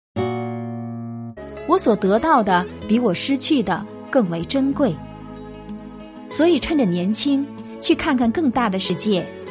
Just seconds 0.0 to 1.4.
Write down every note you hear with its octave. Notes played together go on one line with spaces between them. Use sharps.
A#2 F#4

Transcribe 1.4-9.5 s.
我所得到的比我失去的更为珍贵。所以，趁着年轻，去看看更大的世界，